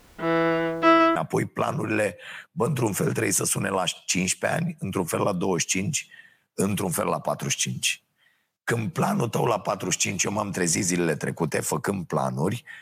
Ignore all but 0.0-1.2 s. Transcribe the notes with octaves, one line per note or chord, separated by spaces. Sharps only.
E3
E4